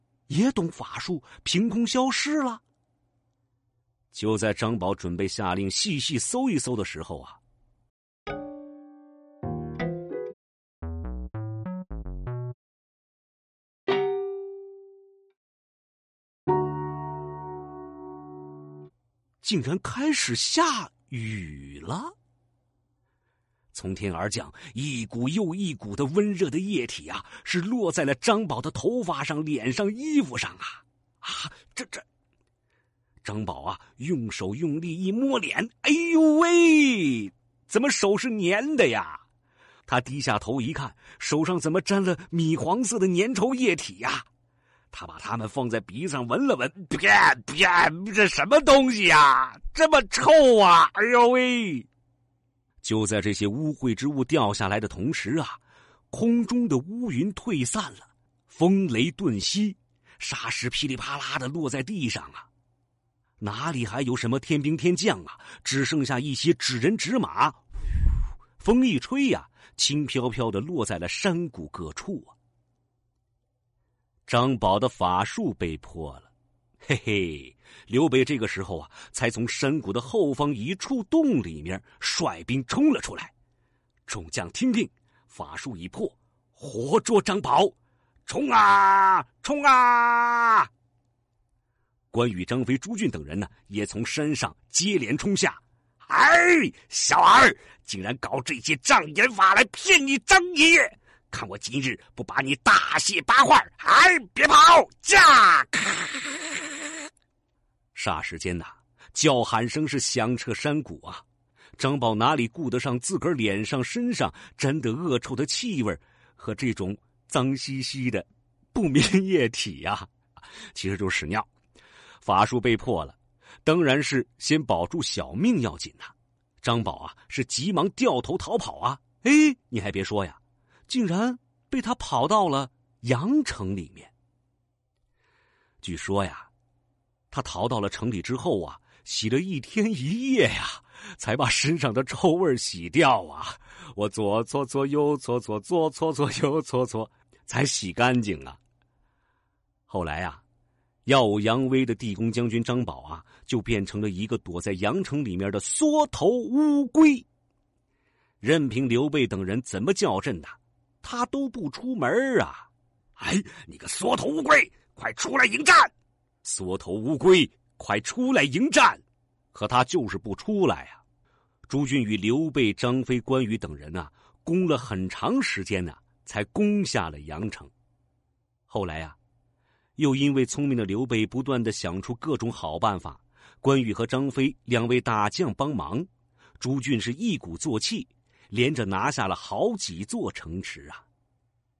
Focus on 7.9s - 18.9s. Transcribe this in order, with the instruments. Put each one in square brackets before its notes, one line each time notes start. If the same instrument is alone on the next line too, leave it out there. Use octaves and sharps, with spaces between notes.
[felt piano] D4 C#5 G5 [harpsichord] G#4 F#5
[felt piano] D#2 A#2
[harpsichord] E3 B3 [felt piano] F4 C5
[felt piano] F#4 G#4 B4
[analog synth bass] E2
B1
A2
F#3
A1
F#1
B2
[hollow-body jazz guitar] G4 F#5 A#5
[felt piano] D2 F#4 A#5